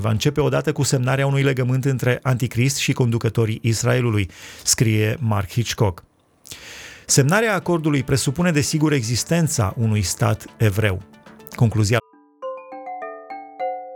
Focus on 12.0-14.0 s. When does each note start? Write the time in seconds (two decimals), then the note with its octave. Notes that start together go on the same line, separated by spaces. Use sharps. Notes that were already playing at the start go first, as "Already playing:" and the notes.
Already playing: A4 B5
12.13 D4
12.42 C5 C6
12.57 A5
12.72 D4 G5
12.86 F#5
13.02 A4 E5
13.30 D4 G5
13.60 C5 F#5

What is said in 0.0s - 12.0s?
va începe odată cu semnarea unui legământ între Anticrist și conducătorii Israelului, scrie Mark Hitchcock. Semnarea acordului presupune desigur existența unui stat evreu. Concluzia